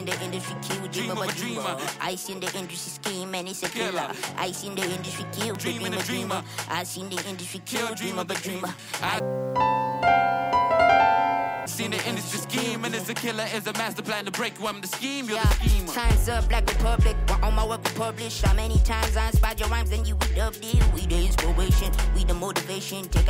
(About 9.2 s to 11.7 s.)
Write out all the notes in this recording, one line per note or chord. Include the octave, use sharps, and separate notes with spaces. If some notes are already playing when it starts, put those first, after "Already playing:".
Already playing: C3 G3 C4
B5
A5
F5
G5
B5
E5
F5
G5
A5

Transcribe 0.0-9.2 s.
the industry, kill, dream of a dreamer. Ice in the industry, scheme, and it's a killer. Ice in the industry, kill, of dreamer. Ice in the industry, kill, dream of a dreamer. I